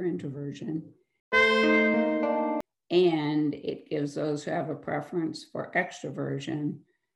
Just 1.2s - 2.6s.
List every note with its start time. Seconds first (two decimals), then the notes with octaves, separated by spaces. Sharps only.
1.33 A3 C5
1.63 D#4
1.94 A#3
2.23 D4